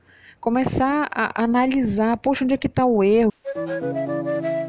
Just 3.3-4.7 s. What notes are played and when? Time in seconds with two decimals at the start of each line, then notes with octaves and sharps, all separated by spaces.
3.45 C#5
3.55 E3 D5
3.68 C#5
3.81 C#3 B4
3.94 E5
4.07 E3 D5
4.25 D5
4.34 E3
4.42 E5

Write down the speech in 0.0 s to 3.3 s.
Começar a analisar, poxa, onde é que está o erro?